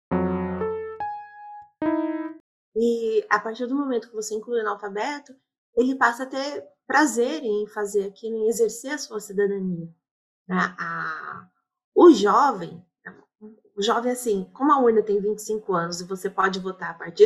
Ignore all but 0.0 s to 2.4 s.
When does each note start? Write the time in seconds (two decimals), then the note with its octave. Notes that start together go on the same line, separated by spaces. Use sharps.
0.11 F2 F#3
0.61 A4
1.00 G#5
1.82 D#4 E4